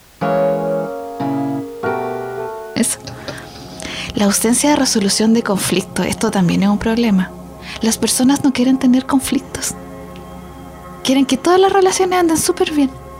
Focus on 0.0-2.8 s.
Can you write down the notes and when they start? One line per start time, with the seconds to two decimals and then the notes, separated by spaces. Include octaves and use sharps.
0.21 E3 G#3 A#3 C#4 G#4 C#5
1.20 A#2 C#3 E4
1.83 B2 A3 F#4 G4 A#4
2.38 A3